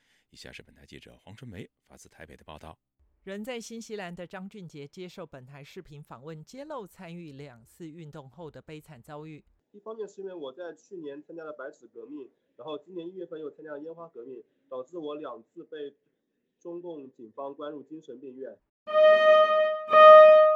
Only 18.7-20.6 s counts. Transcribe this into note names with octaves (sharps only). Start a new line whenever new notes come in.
D#5
D#5